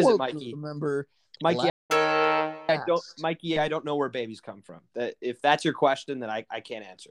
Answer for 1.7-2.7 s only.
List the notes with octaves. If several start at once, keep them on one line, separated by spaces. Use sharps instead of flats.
D#3 A4 A#4 C#5